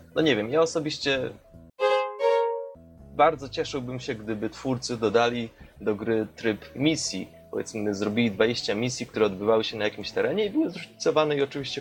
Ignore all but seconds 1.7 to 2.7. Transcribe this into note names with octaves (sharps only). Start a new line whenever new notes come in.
G#4 C5
A#4 C#5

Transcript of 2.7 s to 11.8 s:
bardzo cieszyłbym się, gdyby twórcy dodali do gry tryb misji. Powiedzmy, zrobili 20 misji, które odbywały się na jakimś terenie i były zróżnicowane i oczywiście